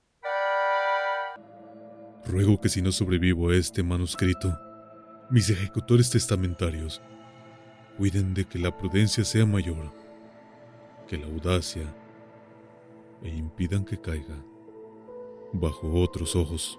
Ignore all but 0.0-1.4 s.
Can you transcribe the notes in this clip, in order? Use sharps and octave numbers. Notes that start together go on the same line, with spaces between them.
A#4 D5 F#5 G5 B5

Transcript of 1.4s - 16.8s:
Ruego que si no sobrevivo a este manuscrito, mis ejecutores testamentarios cuiden de que la prudencia sea mayor que la audacia e impidan que caiga bajo otros ojos.